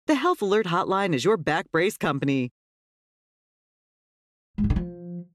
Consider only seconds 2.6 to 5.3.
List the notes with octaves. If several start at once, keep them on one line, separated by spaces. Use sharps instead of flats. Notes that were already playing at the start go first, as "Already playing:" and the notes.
G#2
E3
D3
F3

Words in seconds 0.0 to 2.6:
The Health Alert Hotline is your back brace company.